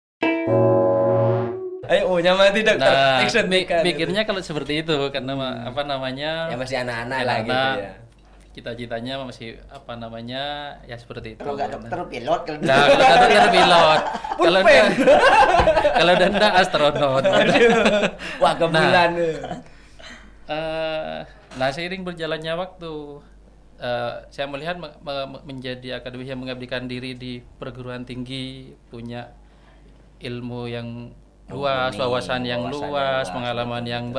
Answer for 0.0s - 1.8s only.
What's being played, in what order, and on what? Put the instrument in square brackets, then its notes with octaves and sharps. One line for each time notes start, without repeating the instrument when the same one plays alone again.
[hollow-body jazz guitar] E4 A#4
[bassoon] F#2 [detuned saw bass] A#2 [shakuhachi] F#4